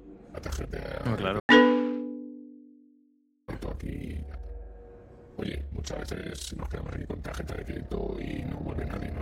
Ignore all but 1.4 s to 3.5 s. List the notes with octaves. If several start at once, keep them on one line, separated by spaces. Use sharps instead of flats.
B3 D4 A4 B4